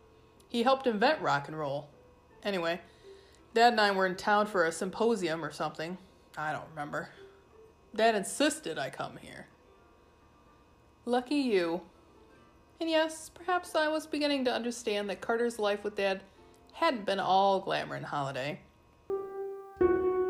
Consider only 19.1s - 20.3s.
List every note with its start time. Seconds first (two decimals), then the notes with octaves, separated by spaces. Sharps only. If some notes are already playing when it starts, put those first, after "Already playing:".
Already playing: G4
19.81 F#4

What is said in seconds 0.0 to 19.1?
He helped invent rock and roll. Anyway, Dad and I were in town for a symposium or something. I don't remember. Dad insisted I come here. Lucky you. And yes, perhaps I was beginning to understand that Carter's life with Dad hadn't been all glamour and holiday.